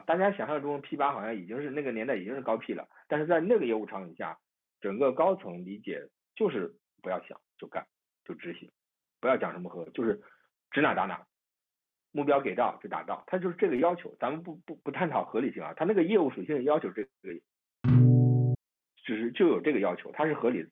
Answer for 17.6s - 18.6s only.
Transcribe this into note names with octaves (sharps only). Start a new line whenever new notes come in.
B2 D3